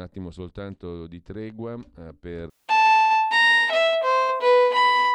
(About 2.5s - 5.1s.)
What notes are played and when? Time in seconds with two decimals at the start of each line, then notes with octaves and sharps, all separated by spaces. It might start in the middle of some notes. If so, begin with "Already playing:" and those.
2.69 A5
3.32 A#5
3.71 E5
4.03 C5
4.41 B4
4.74 B5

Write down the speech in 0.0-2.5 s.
attimo soltanto di tregua eh, per